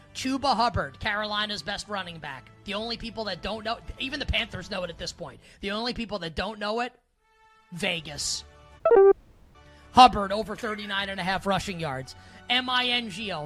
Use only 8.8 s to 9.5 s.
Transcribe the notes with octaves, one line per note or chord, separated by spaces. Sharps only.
E5
A#4
G4